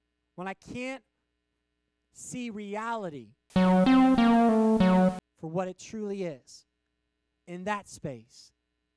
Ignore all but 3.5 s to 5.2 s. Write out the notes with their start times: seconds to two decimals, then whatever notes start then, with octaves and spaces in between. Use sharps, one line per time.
3.56 F#3
3.86 C4
4.18 A#3
4.49 A3
4.80 F#3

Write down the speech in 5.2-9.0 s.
for what it truly is, in that space,